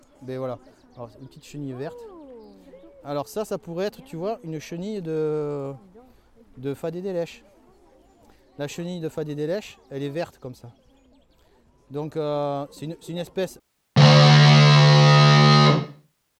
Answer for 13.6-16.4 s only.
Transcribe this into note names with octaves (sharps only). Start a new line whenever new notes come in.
D2 D3